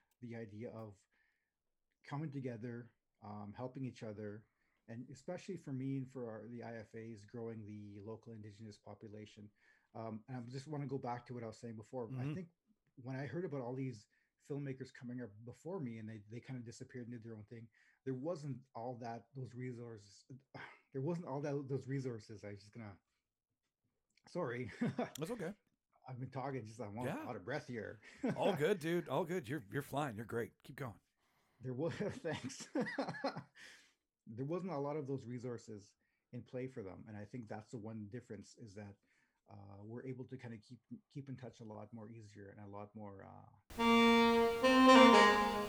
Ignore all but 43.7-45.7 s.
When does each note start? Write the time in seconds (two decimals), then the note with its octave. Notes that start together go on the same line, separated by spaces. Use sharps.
43.79 A#3
44.63 C4
44.88 C4
44.96 A#3
45.13 G#3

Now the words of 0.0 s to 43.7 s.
the idea of coming together, um, helping each other, and especially for me and for our, the IFAs, growing the local Indigenous population. Um, and I just want to go back to what I was saying before. Mhm. I think when I heard about all these filmmakers coming up before me and they, they kind of disappeared and did their own thing, there wasn't all that, those resources. There wasn't all that, those resources. I was just gonna, sorry. That's okay. I've been talking, just I'm Yeah. out of breath here. All good, dude. All good. You're you're flying. You're great. Keep going. there was thanks there wasn't a lot of those resources in play for them and i think that's the one difference is that uh, we're able to kind of keep keep in touch a lot more easier and a lot more uh,